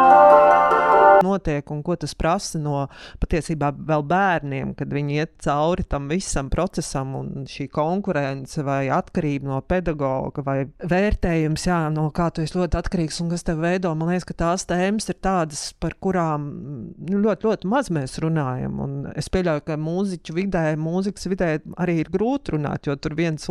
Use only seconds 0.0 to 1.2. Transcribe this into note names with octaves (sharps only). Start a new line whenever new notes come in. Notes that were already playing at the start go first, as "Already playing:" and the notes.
Already playing: F3 C4 F4 C5
D4
F4 A4
D4
F4 A4
G3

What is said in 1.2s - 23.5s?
notiek un ko tas prasa no patiesībā vēl bērniem, kad viņi iet cauri tam visam procesam un šī konkurence vai atkarība no pedagoga vai vērtējums, jā, no kā tu esi ļoti atkarīgs un kas tev veido. Man liekas, ka tās tēmas ir tādas, par kurām nu, ļoti, ļoti maz mēs runājam. Un es pieļauju, ka mūziķu vidē, mūzikas vidē arī ir grūti runāt, jo tur viens